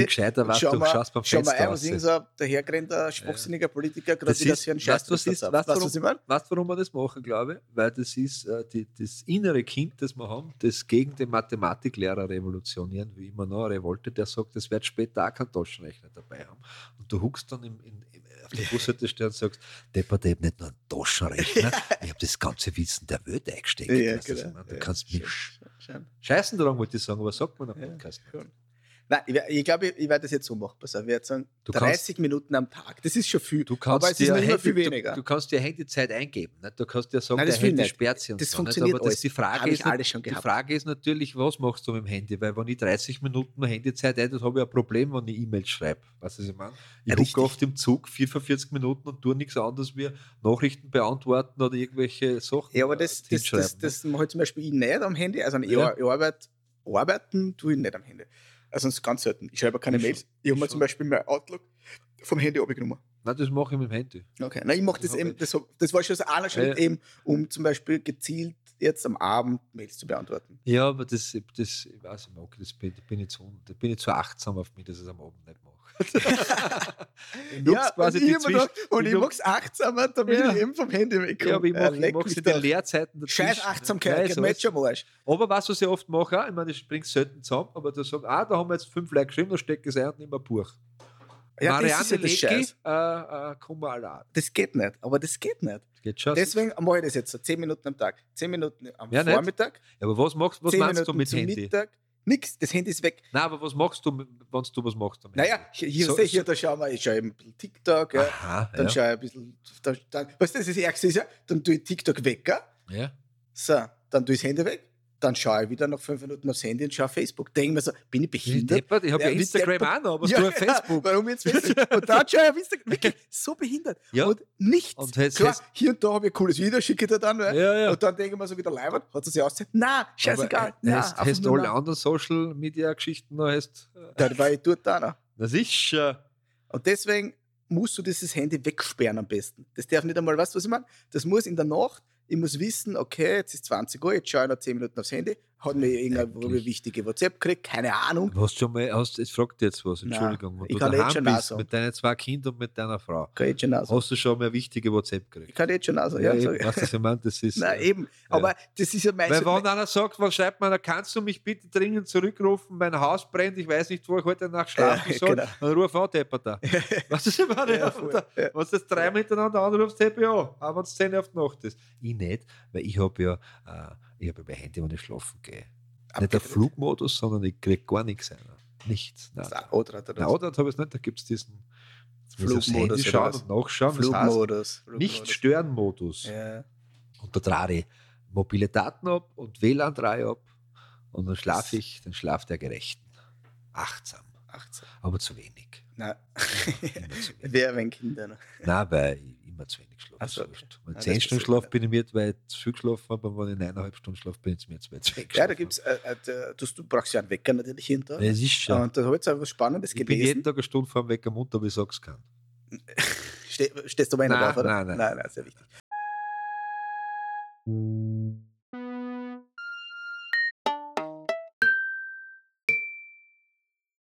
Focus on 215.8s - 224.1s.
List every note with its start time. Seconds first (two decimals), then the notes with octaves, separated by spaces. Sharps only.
215.91 G#5
217.66 A2
218.73 B3
219.58 F6
220.33 A#6
220.66 D4
220.97 D#3
221.29 E5
221.62 G6
222.69 D7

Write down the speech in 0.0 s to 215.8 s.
gescheiter warst schau du, mal, schaust beim schau mal ein, was irgend so ein dahergerannt, schwachsinniger Politiker gerade Das wieder ist, für einen weißt was Scheiß ist, sagt. weißt, Weißt du, warum, was ich meine? weißt, warum wir das machen, glaube ich? Weil das ist äh, die, das innere Kind, das wir haben, das gegen den Mathematiklehrer revolutionieren, wie immer noch, Revolte, der sagt, es wird später auch keinen Taschenrechner dabei haben. Und du huckst dann im, in, im, auf der Bushaltestelle und sagst, Depper, ich habe nicht nur einen Taschenrechner, ich habe das ganze Wissen der Welt eingesteckt. Ja, Weißt genau. Du Ja, kannst mich schön. Scheißen daran, wollte ich sagen, aber sagt man am Ja, Podcast. nicht. Nein, ich, ich glaube, ich, ich werde das jetzt so machen. Pass auf, ich werde sagen, Du 30 Minuten am Tag. Das ist schon viel. Du kannst aber es ist dir immer Handy, viel weniger. Du, du kannst dir Handyzeit eingeben. Nicht? Du kannst dir sagen, Nein, der das ich Handy nicht. sperrt sich und Das so. funktioniert nicht? Aber das, alles. die, Frage ist, die. Frage ist natürlich, was machst du mit dem Handy? Weil wenn ich 30 Minuten Handyzeit habe, habe ich ein Problem, wenn ich E-Mails schreibe. Weißt du, was ich meine? Ich gucke oft im Zug 44 Minuten und tue nichts anderes wie Nachrichten beantworten oder irgendwelche Sachen Ja, aber das, äh, das, das, hinschreiben, das mache ich zum Beispiel ich nicht am Handy. Also ich, Ja. ich arbeite, arbeiten tue ich nicht am Handy. Also ganz selten. Ich schreibe keine Mails. Ich habe mir zum Beispiel mein Outlook vom Handy abgenommen. Nein, das mache ich mit dem Handy. Okay. Nein, ich mache das Okay. eben, das, das war schon so einer Schritt Ja. eben, um zum Beispiel gezielt jetzt am Abend Mails zu beantworten. Ja, aber das, das ich weiß nicht, okay, das bin, bin ich zu, da bin ich zu achtsam auf mich, dass ich es am Abend nicht mache. ich Ja, quasi und ich, Zwischen- und ich ich mache es achtsamer, damit Ja. ich eben vom Handy wegkomme. Ja, aber ich mache es in den. Leerzeiten dazwischen. Scheiß Achtsamkeit, so jetzt schon am Arsch. Aber was, was ich oft mache, ich meine, das bringt selten zusammen, aber da sagen, ah, da haben wir jetzt fünf Leute geschrieben, da stecke ich es ein und nehme ein Buch. Ja, das ist ja Marianne Lecki, äh, äh, Kumala. Das geht nicht, aber das geht nicht. Das geht schon. Deswegen mache ich das jetzt so 10 Minuten am Tag. 10 Minuten am Ja, nicht? Vormittag, Ja, aber was machst was 10 meinst Minuten du mit zum Handy? Mittag. Nix, das Handy ist weg. Nein, aber was machst du, wenn du was machst am Naja, hier, hier, So- sehe ich, hier da schauen wir, ich schaue eben ein bisschen TikTok, ja. Aha, dann ja. schaue ich ein bisschen, dann, dann, weißt du, das ist das Ärgste ist ja, dann tue ich TikTok weg, ja. ja. so, dann tue ich das Handy weg, dann schaue ich wieder nach 5 Minuten aufs Handy und schaue Facebook. Denke mir so, bin ich behindert? deppert, ich habe ja, wie Instagram auch noch, aber ja, du auf Facebook. warum jetzt Facebook? Und dann schaue ich auf Instagram, wirklich so behindert. Ja. Und nichts. Und jetzt- Klar, hier und da habe ich ein cooles Video, schicke dir dann, Ja, ja. und dann denke ich mir so wieder leibend, hat es sich ausgezahlt? Na, scheißegal. Aber, hast du nur alle anderen Social Media Geschichten noch? Hast, äh, Da war ich dort da noch. das ist äh, Und deswegen musst du dieses Handy wegsperren am besten. Das darf nicht einmal, weißt du, was ich meine? Das muss in der Nacht, ich muss wissen, okay, jetzt ist 20 Uhr, jetzt schaue ich noch 10 Minuten aufs Handy, Hat mir irgendeine Eigentlich. wichtige WhatsApp gekriegt, keine Ahnung. Hast schon mal, hast, jetzt fragt jetzt was, Entschuldigung. Ich du kann jetzt schon bist mit deinen zwei Kindern und mit deiner Frau, Kann ich jetzt schon sagen. hast du schon mal wichtige WhatsApp Ich gekriegt? kann jetzt schon sagen. Ja, Ja, eben, ich. du, was ich meine? Das ist. Nein, eben. Aber das ist ja Weil meistens. wenn einer sagt, was schreibt man, da kannst du mich bitte dringend zurückrufen, mein Haus brennt, ich weiß nicht, wo ich heute Nacht schlafen Ja, soll, genau. dann ruf an, Depper da. Was ist ich meine? Ja, voll, ja. Wenn du das dreimal hintereinander anrufst, ich an, auch wenn es 10 auf die Nacht ist. Ich nicht, weil ich habe ja, äh, ich habe mein Handy, wenn ich schlafen gehe. Nicht der. Flugmodus, sondern ich kriege gar nichts ein. Nichts. Nein. Das- Oder oder habe ich es nicht, da gibt es diesen Flugmodus schauen und nachschauen. Das heißt, Flugmodus. nicht Flugmodus. stören Modus. Ja. Und da trage ich mobile Daten ab und WLAN trage ich ab. Und dann schlafe ich den Schlaf der Gerechten. Achtsam, 18. aber zu wenig. Nein. Immer zu wenig. Wer, wenn Kinder noch? Nein, weil immer zu wenig schlafe. Ach so. Wenn ich das 10 Stunden schlafe, bin ich mir, ich zu viel geschlafen aber wenn ich eineinhalb Stunden schlafe, bin ich mir zu wenig Ja, da gibt's, äh, äh, du, du brauchst ja einen Wecker natürlich jeden Tag. Ja, es ist schon. Und da habe ich jetzt auch was Spannendes ich bin jeden gelesen. Tag eine Stunde vor dem Wecker munter, aber ich sag's kann. Ste stehst du aber einer Nein, drauf, oder? nein, nein. nein, nein, sehr wichtig.